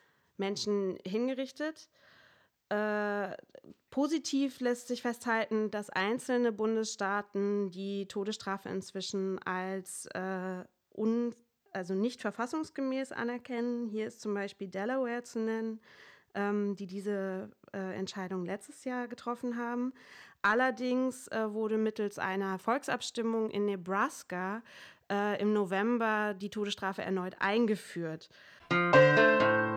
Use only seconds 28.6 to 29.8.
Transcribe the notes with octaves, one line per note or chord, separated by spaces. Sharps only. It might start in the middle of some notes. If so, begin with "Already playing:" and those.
F3
D3 C5
A3
A2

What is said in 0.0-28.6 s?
Menschen hingerichtet. Äh, positiv lässt sich festhalten, dass einzelne Bundesstaaten die Todesstrafe inzwischen als äh, un, also nicht verfassungsgemäß anerkennen. Hier ist zum Beispiel Delaware zu nennen, ähm, die diese äh, Entscheidung letztes Jahr getroffen haben. Allerdings äh, wurde mittels einer Volksabstimmung in Nebraska äh, im November die Todesstrafe erneut eingeführt.